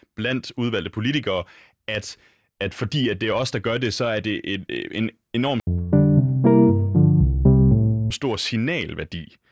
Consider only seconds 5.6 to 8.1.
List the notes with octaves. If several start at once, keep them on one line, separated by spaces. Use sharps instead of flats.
F2
D3 G3 D4
C3
G3 A#3 E4 A#4
G2
D3 F3
C2
C3 G3
A2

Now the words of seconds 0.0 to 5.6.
blandt udvalgte politikere, at, at fordi at det er os, der gør det, så er det et, en enorm